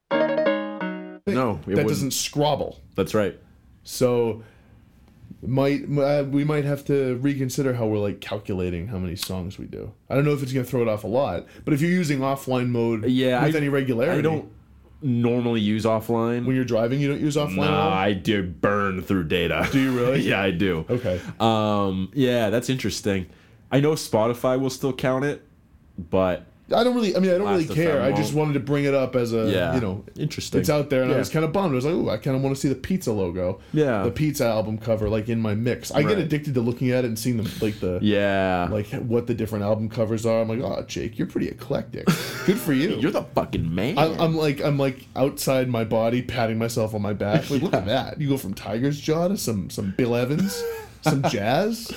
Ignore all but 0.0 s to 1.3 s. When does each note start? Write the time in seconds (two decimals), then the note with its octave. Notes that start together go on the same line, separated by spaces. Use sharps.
0.11 D#3 A#3 D#4 C#5
0.20 D#5
0.28 C#5
0.37 D#5
0.46 G#3 D#4 C#5
0.81 F#3 D#4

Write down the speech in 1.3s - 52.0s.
No, that wouldn't. doesn't scrobble. That's right. So might uh, we might have to reconsider how we're like calculating how many songs we do. I don't know if it's gonna throw it off a lot, but if you're using offline mode Yeah, with I- any regularity, I don't normally use offline. when you're driving you don't use offline. Nah, I do burn through data. Do you really? yeah, I do. Okay. Um, yeah, that's interesting. I know Spotify will still count it, but I don't really. I mean, I don't really care. I just wanted to bring it up as a yeah, you know interesting. it's out there, and I was kind of bummed. I was like, oh, I kind of want to see the pizza logo. Yeah. The pizza album cover, like in my mix. I get addicted to looking at it and seeing the like the Yeah, like what the different album covers are. I'm like, oh, Jake, you're pretty eclectic. Good for you. you're the fucking man. I, I'm like I'm like outside my body, patting myself on my back. Like, look at that! You go from Tiger's Jaw to some some Bill Evans, some jazz.